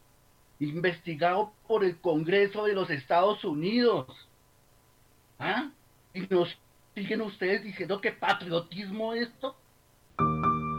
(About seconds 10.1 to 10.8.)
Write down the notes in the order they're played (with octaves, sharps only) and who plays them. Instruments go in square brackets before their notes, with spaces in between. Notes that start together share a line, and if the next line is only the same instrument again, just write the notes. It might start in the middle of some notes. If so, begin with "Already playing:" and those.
[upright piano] D#2 D6
D#2 D6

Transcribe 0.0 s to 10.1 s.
Investigado por el Congreso de los Estados Unidos. ¿Ah? Y nos siguen ustedes diciendo que patriotismo esto.